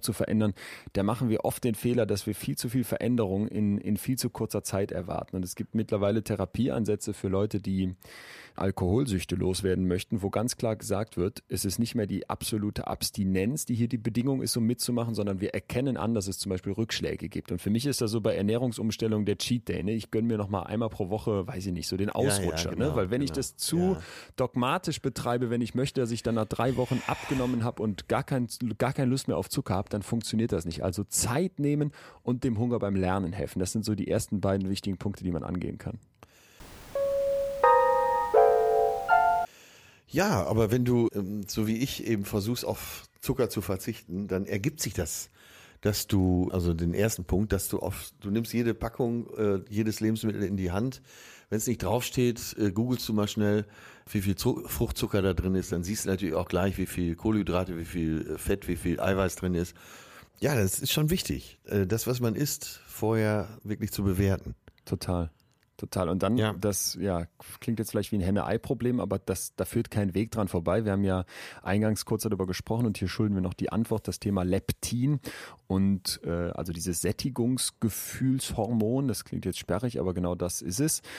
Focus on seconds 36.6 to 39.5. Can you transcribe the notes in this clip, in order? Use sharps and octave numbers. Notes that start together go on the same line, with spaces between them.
C#5
B4 C5 G#5 A#5 D#6 A#6
A4 B4 C#5 F5 G5
F5 F#5 A5 F6